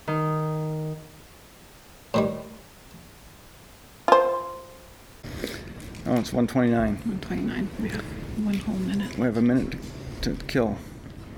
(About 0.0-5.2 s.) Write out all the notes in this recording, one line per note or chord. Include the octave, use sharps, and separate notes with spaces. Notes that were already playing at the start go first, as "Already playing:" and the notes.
D#3
A2 D#3 G3
F4 C5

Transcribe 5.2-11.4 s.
oh, it's 1.29. 129. We have one whole minute. We have a minute to kill